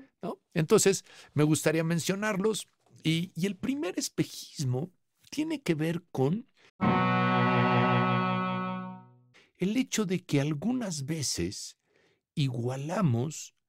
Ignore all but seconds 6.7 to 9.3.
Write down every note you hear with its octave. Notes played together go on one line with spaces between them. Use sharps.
B2 F#3